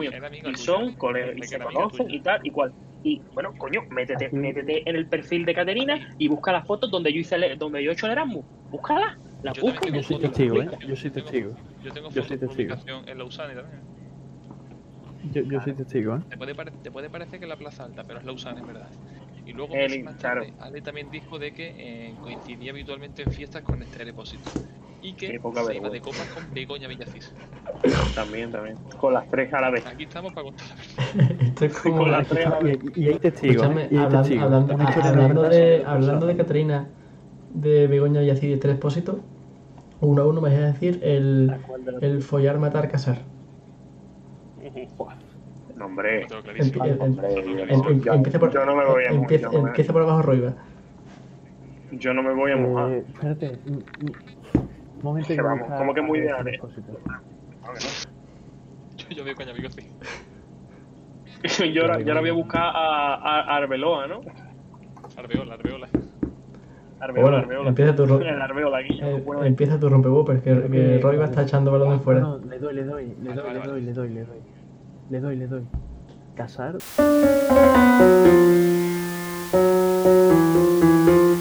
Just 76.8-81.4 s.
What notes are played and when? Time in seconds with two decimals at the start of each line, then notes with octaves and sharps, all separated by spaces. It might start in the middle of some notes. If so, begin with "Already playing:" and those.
76.98 D4
77.23 C#4
77.50 C4
77.56 C#4
77.63 C4
77.75 B3
78.00 F#3
78.25 F3
79.53 F#3
80.05 F#3
80.30 E3
80.55 F3
80.81 E3
81.07 F3